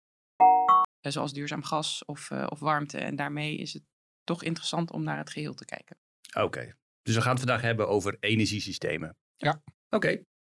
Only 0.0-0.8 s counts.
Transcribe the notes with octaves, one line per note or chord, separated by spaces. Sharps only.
C#4 E4 A#4 F#5 A#5
C#6 E6